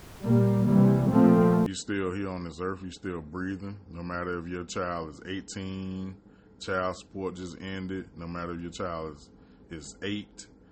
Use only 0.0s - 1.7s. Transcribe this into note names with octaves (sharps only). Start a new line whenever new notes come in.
A#2 G3 A#3
C3 E3 G3
A#2 F3 A3 C4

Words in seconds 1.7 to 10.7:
You still here on this earth. You still breathing. No matter if your child is 18, child support just ended. No matter if your child is is eight,